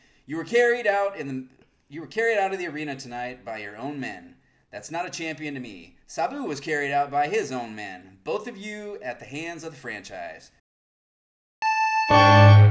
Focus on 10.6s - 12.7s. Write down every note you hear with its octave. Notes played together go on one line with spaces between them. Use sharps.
A5
G#2 D4 G5 C#6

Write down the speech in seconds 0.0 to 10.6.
You were carried out in the you were carried out of the arena tonight by your own men. That's not a champion to me. Sabu was carried out by his own men. Both of you at the hands of the franchise.